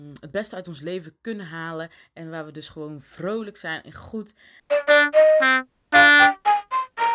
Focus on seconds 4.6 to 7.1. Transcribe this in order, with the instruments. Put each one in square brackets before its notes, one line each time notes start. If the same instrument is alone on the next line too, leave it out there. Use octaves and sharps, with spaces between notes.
[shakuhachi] D5
[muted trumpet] D4 [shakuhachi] D5
[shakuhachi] D#5
[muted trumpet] C4
[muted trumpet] D4 [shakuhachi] F5
[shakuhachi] G5
G#5
C6
A#5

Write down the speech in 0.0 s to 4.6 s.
het beste uit ons leven kunnen halen. En waar we dus gewoon vrolijk zijn en goed,